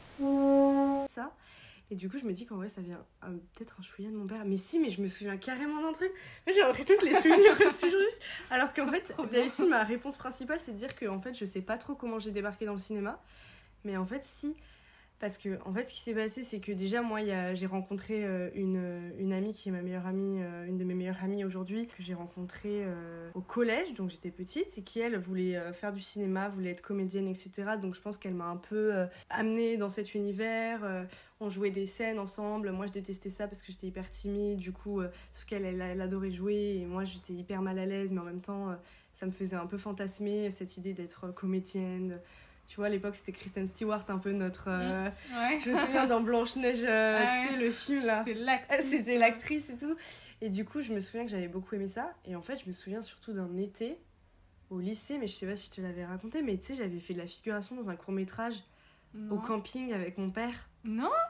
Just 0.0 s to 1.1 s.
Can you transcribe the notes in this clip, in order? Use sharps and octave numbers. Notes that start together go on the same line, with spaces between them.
C#4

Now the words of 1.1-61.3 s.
ça. Et du coup, je me dis qu'en vrai, ça vient peut-être un chouïa de mon père. Mais si, mais je me souviens carrément d'un truc. J'ai l'impression que les souvenirs reçus juste. Alors qu'en fait, d'habitude, ma réponse principale, c'est de dire que en fait, je sais pas trop comment j'ai débarqué dans le cinéma. Mais en fait, si, parce que, en fait, ce qui s'est passé, c'est que déjà, moi, j'ai rencontré euh, une, une, amie qui est ma meilleure amie, euh, une de mes meilleures amies aujourd'hui, que j'ai rencontrée euh, au collège, donc j'étais petite, et qui, elle, voulait faire du cinéma, voulait être comédienne, etc. Donc je pense qu'elle m'a un peu amenée dans cet univers. on jouait des scènes ensemble. Moi, je détestais ça parce que j'étais hyper timide, du coup, sauf qu'elle, elle, elle, adorait jouer, et moi, j'étais hyper mal à l'aise, mais en même temps, ça me faisait un peu fantasmer cette idée d'être comédienne tu vois, à l'époque, c'était Kristen Stewart, un peu notre. Euh, ouais. Je me souviens dans Blanche-Neige, euh, tu sais, le film là. C'était l'actrice. C'était l'actrice et tout. Et du coup, je me souviens que j'avais beaucoup aimé ça. Et en fait, je me souviens surtout d'un été au lycée, mais je sais pas si je te l'avais raconté, mais tu sais, j'avais fait de la figuration dans un au camping avec mon père. Non